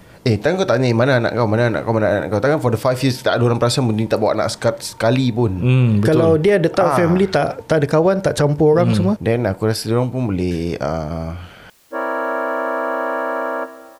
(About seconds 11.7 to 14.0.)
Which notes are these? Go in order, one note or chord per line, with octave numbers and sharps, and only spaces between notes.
C4 E4 A#4 C#5 D5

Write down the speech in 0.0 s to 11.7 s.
Eh takkan kau tanya Mana anak kau? Mana anak kau? Mana anak kau? Takkan for the five years Tak ada orang perasan Benda ni tak bawa anak sekat, sekali pun. Hmm, betul. Kalau dia ada tak Ah. family tak tak ada kawan tak campur orang semua? Then aku rasa Diorang pun boleh uh,